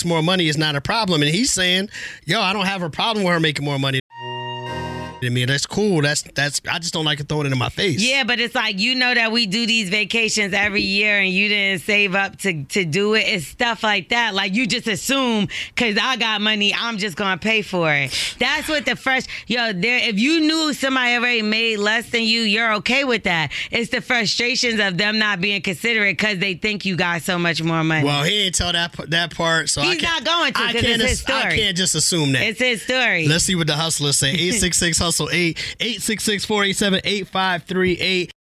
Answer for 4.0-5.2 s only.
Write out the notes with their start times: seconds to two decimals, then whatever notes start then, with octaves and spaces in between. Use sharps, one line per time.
4.13 B2 A#5
4.66 E2 D#3 C5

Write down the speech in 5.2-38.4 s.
than me. That's cool. That's that's. I just don't like it throwing it in my face." Yeah, but it's like you know that we do these vacations every year and you didn't save up to to do it. It's stuff like that. Like you just assume because I got money, I'm just gonna pay for it. That's what the fresh yo. There, if you knew somebody already made less than you, you're okay with that. It's the frustrations of them not being considerate because they think you got so much more money. Well, he ain't tell that that part, so I He's can't, not going to, I can't. it's his ass- I can't just assume that. it's his story. Let's see what the hustlers say. 866 hustle 8 866 487 8538.